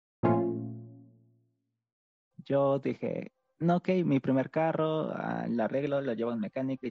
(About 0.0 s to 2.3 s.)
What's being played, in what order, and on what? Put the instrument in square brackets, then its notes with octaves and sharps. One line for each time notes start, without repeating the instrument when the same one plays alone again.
[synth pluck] A#2 F3 A3 C#4 F4